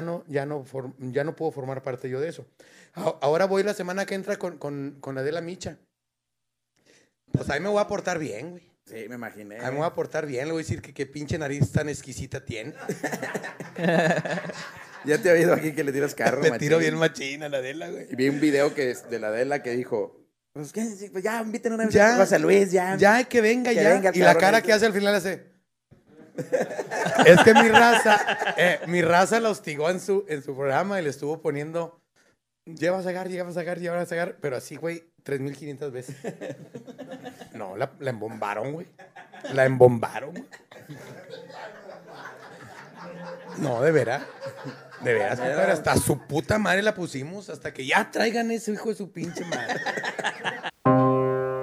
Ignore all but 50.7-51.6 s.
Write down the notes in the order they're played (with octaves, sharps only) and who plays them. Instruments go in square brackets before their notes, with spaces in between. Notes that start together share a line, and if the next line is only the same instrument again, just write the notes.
[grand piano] C3 [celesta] G4 C5 D#5 G5 C6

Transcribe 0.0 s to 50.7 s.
no, ya no, for- ya no puedo formar parte yo de eso. A- Ahora voy la semana que entra con, con, con Adela Micha. Pues ahí me voy a portar bien, güey. Sí, me imaginé. Ahí me voy a portar bien. Le voy a decir que qué pinche nariz tan exquisita tiene. Ya te he oído aquí que le tiras carro, Me machín. tiro bien machina a la Adela, güey. Y vi un video que es de la Adela que dijo, pues, pues ya, inviten una vez Ya. a Luis, ya. Ya, que venga, Que ya. venga y la cara que hace al final hace. Es que mi raza, eh, mi raza la hostigó en su, en su programa y le estuvo poniendo. Lleva a sacar, lleva a sacar, lleva a sacar. Pero así, güey, 3.500 veces. No, la, la embombaron, güey. La embombaron, güey. No, de veras. De veras, compadre, hasta su puta madre la pusimos. Hasta que ya traigan ese hijo de su pinche madre.